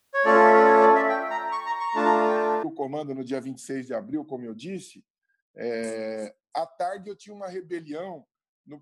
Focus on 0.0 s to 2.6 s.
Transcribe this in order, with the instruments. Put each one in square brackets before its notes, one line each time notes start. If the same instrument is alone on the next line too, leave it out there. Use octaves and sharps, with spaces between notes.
[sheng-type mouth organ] C#5
A3 C#4 F4 A4 D5
E5
D5
C#5
D5
E5
G5
A#5
C#6
A#5
C#6
A#5
A3 D4 F4 A5
A#5
G5
A5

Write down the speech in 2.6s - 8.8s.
o comando no dia 26 de abril, como eu disse. É, à tarde eu tinha uma rebelião no